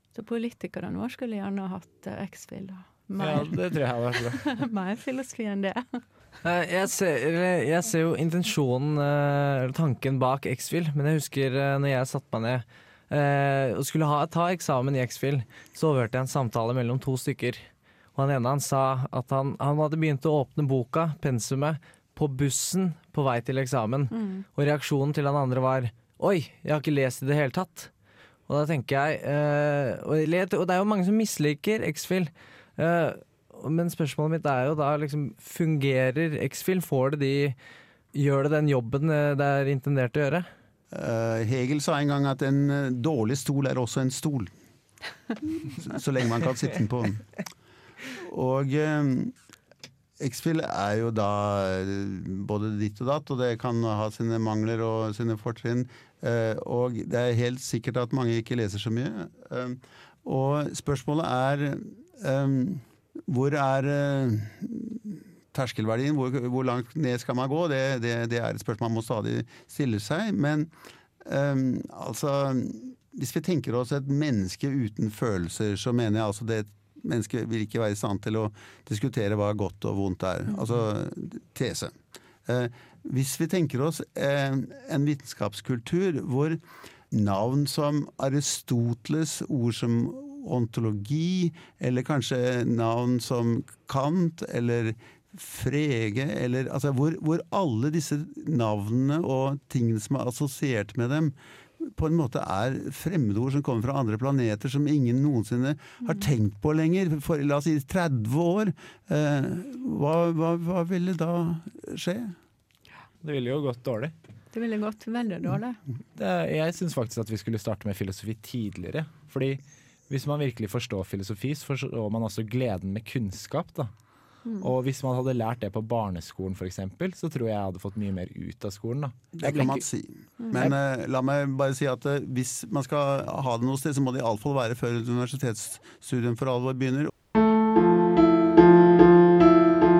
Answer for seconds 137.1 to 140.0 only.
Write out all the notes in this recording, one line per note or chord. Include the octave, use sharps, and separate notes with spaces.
A3
F3
E4
F3
F3
E4
F3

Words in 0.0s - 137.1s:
Så politikerne våre skulle gjerne ha hatt eh, X-Fill. da. Ja, det tror jeg hadde vært bra. Mer filosofi enn det. Jeg ser, jeg ser jo intensjonen, eh, eller tanken bak X-Fill, men jeg husker eh, når jeg satte meg ned eh, og skulle ha, ta eksamen i X-Fill, så overhørte jeg en samtale mellom to stykker. Og han ene han sa at han, han hadde begynt å åpne boka, pensumet, på bussen på vei til eksamen. Mm. Og reaksjonen til han andre var Oi, jeg har ikke lest i det hele tatt. Og da tenker jeg eh, og, og det er jo mange som misliker X-Fill. Eh, men spørsmålet mitt er jo da liksom Fungerer X-Film? Får det de Gjør det den jobben eh, det er intendert å gjøre? Eh, Hegel sa en gang at en dårlig stol er også en stol. Så, lenge man kan sitte den på. Og X-Fill er jo da både ditt og datt, og det kan ha sine mangler og sine fortrinn. Og det er helt sikkert at mange ikke leser så mye. Og spørsmålet er hvor er eh, terskelverdien? Hvor, hvor langt ned skal man gå? Det, det, det er et spørsmål man må stadig stille seg. Men eh, altså Hvis vi tenker oss et menneske uten følelser, så mener jeg altså det mennesket vil ikke være i stand til å diskutere hva godt og vondt er. Altså tese. Eh, hvis vi tenker oss eh, en vitenskapskultur hvor navn som Aristoteles, ord som ontologi, eller kanskje navn som Kant eller Frege, eller altså hvor, hvor alle disse navnene og tingene som er assosiert med dem, på en måte er fremmedord som kommer fra andre planeter som ingen noensinne har tenkt på lenger, for la oss si 30 år. Eh, hva, hva, hva ville da skje? Det ville jo gått dårlig. Det ville gått veldig dårlig. Det, jeg syns faktisk at vi skulle starte med filosofi tidligere. Fordi hvis man virkelig forstår filosofi, så forstår man også gleden med kunnskap. da. Mm. Og hvis man hadde lært det på barneskolen f.eks., så tror jeg jeg hadde fått mye mer ut av skolen. da. Det kan man si. Men uh, la meg bare si at uh, hvis man skal ha det noe sted, så må det iallfall være før universitetsstudien universitetsstudium for alvor begynner.